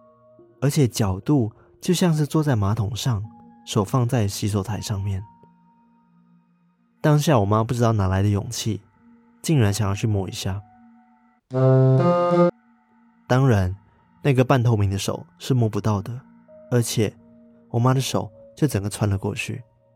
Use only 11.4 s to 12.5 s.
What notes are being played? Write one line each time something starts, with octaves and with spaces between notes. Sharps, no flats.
C3
F3
F3